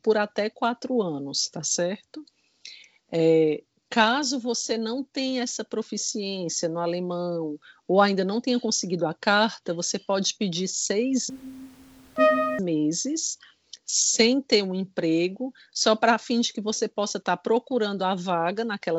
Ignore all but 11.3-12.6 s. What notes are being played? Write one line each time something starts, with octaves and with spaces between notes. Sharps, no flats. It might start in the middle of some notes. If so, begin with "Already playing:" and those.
Already playing: C4
C4 D#5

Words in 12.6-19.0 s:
meses sem ter um emprego, só para de que você possa estar tá procurando a vaga naquela